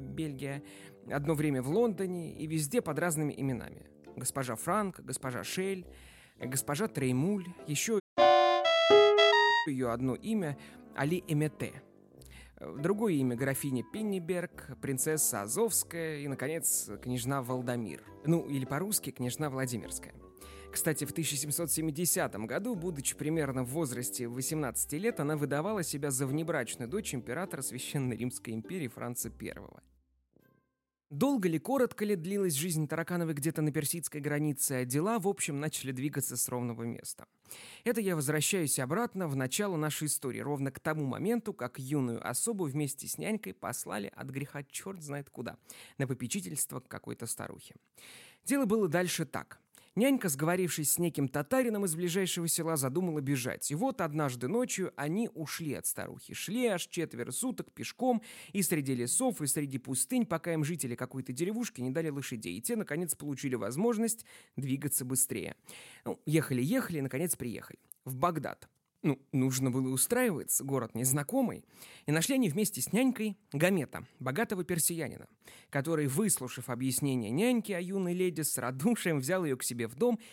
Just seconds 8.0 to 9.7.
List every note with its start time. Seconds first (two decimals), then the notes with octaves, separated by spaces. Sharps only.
8.18 F4 D5 F#5
8.65 E5
8.90 G#4
9.18 E5
9.32 A#5